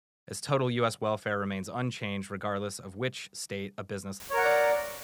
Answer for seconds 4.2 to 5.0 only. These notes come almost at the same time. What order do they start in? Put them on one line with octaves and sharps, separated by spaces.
C#5 A#4 F#5 A#5 D5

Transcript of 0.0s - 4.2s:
as total U.S. welfare remains unchanged regardless of which state a business